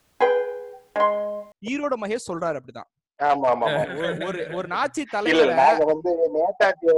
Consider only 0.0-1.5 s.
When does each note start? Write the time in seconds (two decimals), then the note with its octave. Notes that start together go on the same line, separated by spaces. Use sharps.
0.20 G#4 B4 G5
0.96 G#3 C6